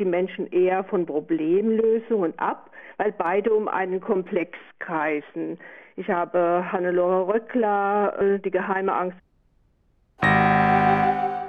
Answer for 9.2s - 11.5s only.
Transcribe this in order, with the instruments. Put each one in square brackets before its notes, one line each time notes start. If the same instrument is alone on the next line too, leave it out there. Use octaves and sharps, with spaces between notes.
[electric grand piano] G#1 A#6 [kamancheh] G4 F#5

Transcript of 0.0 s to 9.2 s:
Menschen eher von Problemlösungen ab, weil beide um einen Komplex kreisen. Ich habe Hannelore Röckler, äh, Die geheime Angst